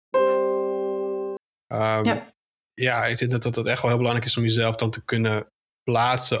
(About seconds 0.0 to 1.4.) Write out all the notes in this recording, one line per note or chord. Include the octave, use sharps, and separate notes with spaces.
G3 C4 G4 C5